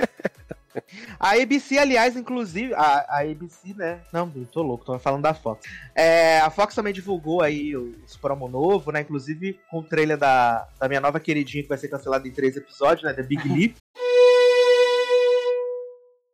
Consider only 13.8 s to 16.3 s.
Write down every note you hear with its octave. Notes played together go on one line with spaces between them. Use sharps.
B4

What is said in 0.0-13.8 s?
A ABC, aliás, inclusive, a, a ABC, né? Não, eu tô louco, tô falando da Fox. É, a Fox também divulgou aí os promo novo, né? Inclusive com o trailer da, da minha nova queridinha que vai ser cancelada em três episódios, né? Da Big Leap.